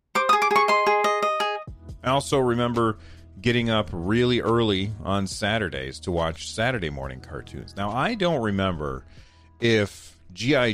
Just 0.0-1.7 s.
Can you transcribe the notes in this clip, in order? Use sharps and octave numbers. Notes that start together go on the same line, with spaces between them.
C5 D6
D#6
G#4
D6
G#4 C#6
D#5 C6
G#4
D#5
D#5
G#4